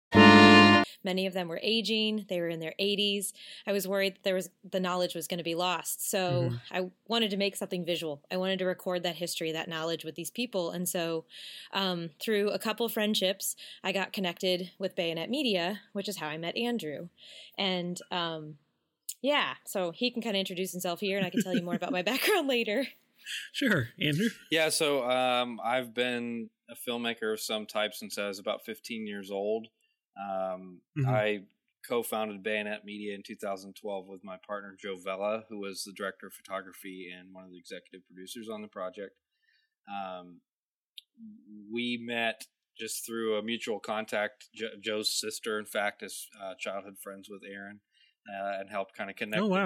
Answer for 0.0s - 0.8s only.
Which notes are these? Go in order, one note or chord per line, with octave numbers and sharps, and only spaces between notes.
G#2 G3 A3 D4 F4 A4 A#5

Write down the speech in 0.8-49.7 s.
Many of them were aging; they were in their 80s. I was worried that there was the knowledge was going to be lost. So Mhm. I wanted to make something visual. I wanted to record that history, that knowledge with these people, and so um, through a couple friendships, I got connected with Bayonet Media, which is how I met Andrew. And um, yeah, so he can kind of introduce himself here, and I can tell you more about my background later. Sure, Andrew. Yeah, so um, I've been a filmmaker of some type since I was about 15 years old. Um, Mhm. I co-founded Bayonet Media in 2012 with my partner Joe Vella, who was the director of photography and one of the executive producers on the project. Um, we met just through a mutual contact. Jo- Joe's sister, in fact, is uh, childhood friends with Erin, uh, and helped kind of connect Oh, wow.